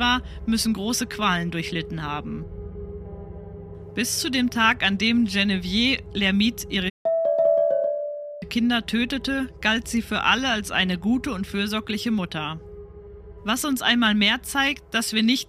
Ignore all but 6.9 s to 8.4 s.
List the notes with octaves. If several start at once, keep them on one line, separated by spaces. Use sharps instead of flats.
E5
D5
E5
D5
D5
C#5
D5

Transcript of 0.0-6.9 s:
war, müssen große Qualen durchlitten haben. Bis zu dem Tag, an dem Genevieve Lermite ihre